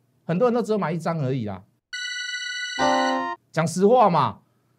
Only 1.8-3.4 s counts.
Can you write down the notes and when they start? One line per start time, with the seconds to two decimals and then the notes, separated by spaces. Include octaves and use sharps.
1.93 F#6 B6
2.79 C4 D4 F4 G4 G5 A#5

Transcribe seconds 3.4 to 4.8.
讲实话嘛，